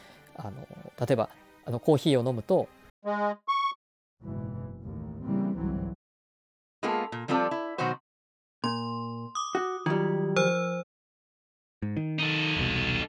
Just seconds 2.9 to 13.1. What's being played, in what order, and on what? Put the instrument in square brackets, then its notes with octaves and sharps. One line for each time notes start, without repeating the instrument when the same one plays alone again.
[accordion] G#3
C#6
[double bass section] F#1 G#2 B2 E3
A1 D#2 A2
C#3 E3 G3 A#3 C4
G1 C2 G#2 E3 F#3 C4
[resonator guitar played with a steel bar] G#3 A#3 B3 F4 G#4 A4
A#2
F3 G3 C4 F4 A4 D5
E4
B2 D#3 F#3 F#4 C5
[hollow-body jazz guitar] A#2 [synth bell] C6
[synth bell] D6 D#6
[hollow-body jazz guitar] F#4
[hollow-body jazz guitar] D#3 F#3 G3 [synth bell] F4
[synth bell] F3 C5 E6
[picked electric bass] G#2
D#3
[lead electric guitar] D#4 A4
[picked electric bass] E1 C2 B2